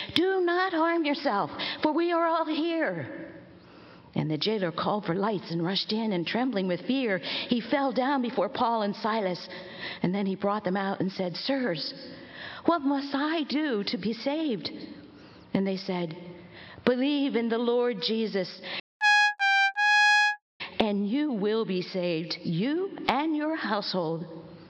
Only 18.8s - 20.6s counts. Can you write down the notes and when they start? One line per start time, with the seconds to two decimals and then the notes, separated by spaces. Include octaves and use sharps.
19.02 G#5
19.40 G5
19.78 G#5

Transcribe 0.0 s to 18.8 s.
Do not harm yourself, for we are all here. And the jailer called for lights and rushed in, and trembling with fear, he fell down before Paul and Silas. And then he brought them out and said, Sirs, what must I do to be saved? And they said, Believe in the Lord Jesus,